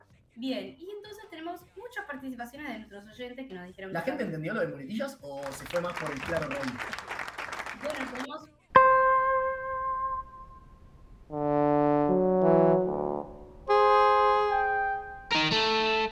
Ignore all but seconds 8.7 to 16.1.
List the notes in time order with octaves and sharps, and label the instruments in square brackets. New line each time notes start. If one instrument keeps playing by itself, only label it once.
[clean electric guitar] C5
[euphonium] D3
[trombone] F#3
[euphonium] E3
D2
[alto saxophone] G#4 [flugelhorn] C5
[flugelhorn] G5
[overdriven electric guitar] D#4 A#4
A3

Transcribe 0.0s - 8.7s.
Bien. Y entonces tenemos muchas participaciones de nuestros oyentes que nos dijeron ¿La gente entendió lo de muletillas o se fue más por el claro rey? Bueno, tenemos